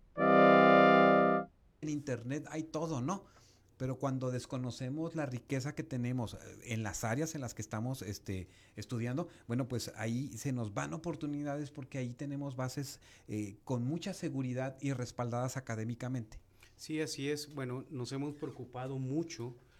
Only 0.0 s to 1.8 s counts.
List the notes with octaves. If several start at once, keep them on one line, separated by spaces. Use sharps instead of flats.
E3 G3 C4 D5 D#5 F5